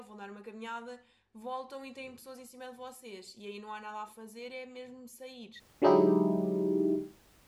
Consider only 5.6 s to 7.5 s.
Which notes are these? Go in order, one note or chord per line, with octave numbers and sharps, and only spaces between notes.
D3 F#3 G#3 D#4 E4 G4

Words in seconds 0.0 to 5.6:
ou vão dar uma caminhada, voltam e têm pessoas em cima de vocês. E aí não há nada a fazer, é mesmo sair.